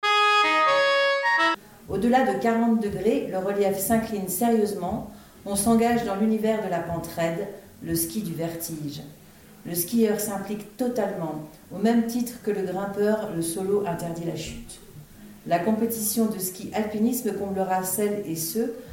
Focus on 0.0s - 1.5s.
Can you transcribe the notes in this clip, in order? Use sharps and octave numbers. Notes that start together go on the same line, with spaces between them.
G#4
D#4
C#5
A#5
E4